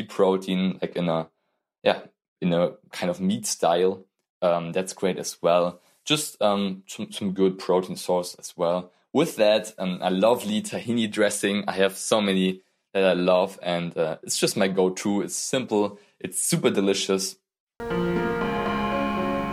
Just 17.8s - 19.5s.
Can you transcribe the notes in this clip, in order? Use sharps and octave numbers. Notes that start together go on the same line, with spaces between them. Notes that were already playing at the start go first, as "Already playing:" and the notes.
Already playing: A#3
F3
A#3
C#2
C#2
C#4
F#3